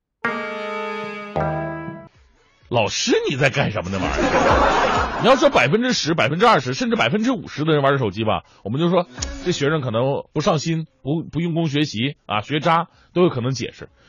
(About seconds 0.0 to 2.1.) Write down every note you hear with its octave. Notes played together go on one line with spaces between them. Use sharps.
G#3 A#3 A4
D#2 G3 E4